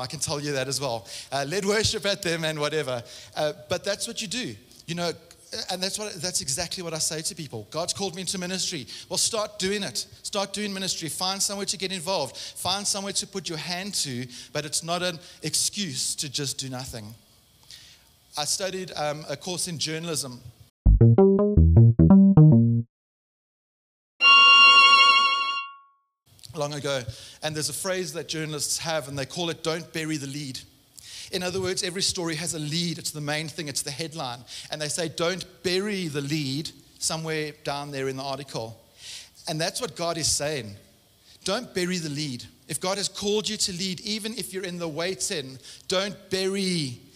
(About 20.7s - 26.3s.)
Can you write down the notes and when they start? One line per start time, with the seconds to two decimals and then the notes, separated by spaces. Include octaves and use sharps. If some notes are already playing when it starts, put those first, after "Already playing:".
20.86 G#1
21.01 A#2
21.18 G3
21.39 G#3
21.57 E2
21.77 A#2
21.99 E2
22.10 G3
22.37 D#3
22.52 A#2
24.21 C#6 F6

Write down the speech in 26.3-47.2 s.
long ago, and there's a phrase that journalists have, and they call it "Don't bury the lead." In other words, every story has a lead. It's the main thing, it's the headline. And they say, don't bury the lead somewhere down there in the article. And that's what God is saying. Don't bury the lead. If God has called you to lead, even if you're in the waiting, don't bury